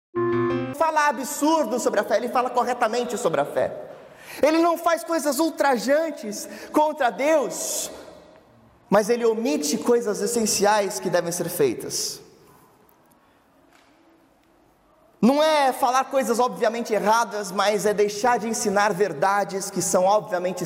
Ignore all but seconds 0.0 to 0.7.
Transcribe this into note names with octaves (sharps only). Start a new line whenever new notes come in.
B2 F4
B2
C4